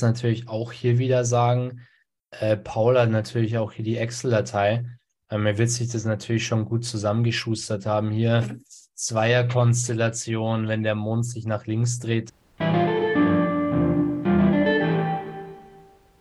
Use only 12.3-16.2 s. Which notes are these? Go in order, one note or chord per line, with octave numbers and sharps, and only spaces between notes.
A2 E3 G3 E4
F4
A4
A4
G2 F3 A3 D4
E2 C3 F3
E2 B2 G3 F4
E4
D4
A4
E3 A3 G4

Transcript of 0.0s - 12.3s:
natürlich auch hier wieder sagen, äh, Paul hat natürlich auch hier die Excel-Datei. Ähm, er wird sich das natürlich schon gut zusammengeschustert haben. Hier Zweierkonstellation, wenn der Mond sich nach links dreht,